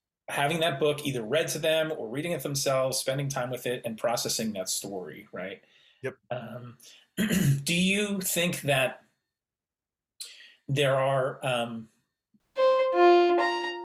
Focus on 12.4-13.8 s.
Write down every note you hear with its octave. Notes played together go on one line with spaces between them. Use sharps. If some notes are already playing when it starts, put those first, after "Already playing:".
C5
F4
A#5